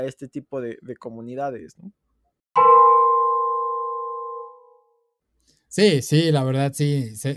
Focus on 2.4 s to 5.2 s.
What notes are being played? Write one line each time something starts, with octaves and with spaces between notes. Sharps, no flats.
A#4 B4 G#5 B5 C6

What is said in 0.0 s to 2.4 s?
este tipo de, comunidades, ¿no?